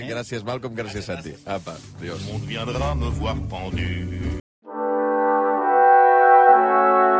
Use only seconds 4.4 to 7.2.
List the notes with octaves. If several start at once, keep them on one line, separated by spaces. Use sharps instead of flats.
A3 D4 G4 B4
F#4 B4 E5 G5
A3 C#4 F#4 C#5 E5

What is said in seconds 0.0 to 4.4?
eh? Gràcies, Malcolm, gràcies, Santi. Apa, adiós. monde viendra me voir pendu,